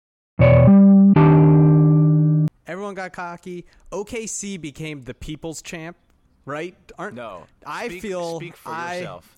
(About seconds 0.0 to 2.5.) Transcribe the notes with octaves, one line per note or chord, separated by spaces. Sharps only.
E2 B2 C#5 D5
G3
D#3 D4 G4 A5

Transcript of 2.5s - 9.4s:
Everyone got cocky. OKC became the people's champ. Right? Aren't No. I Speak- feel speak for I yourself.